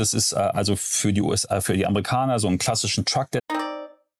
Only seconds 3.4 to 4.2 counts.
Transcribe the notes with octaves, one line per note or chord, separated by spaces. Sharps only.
C4 D#4 D5